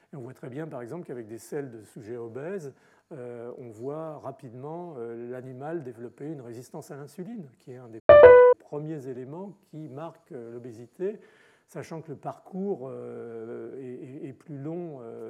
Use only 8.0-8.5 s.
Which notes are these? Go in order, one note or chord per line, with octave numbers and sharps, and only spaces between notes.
D5
B4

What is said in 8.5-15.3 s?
premiers éléments qui marque euh, l'obésité, sachant que le parcours est, plus long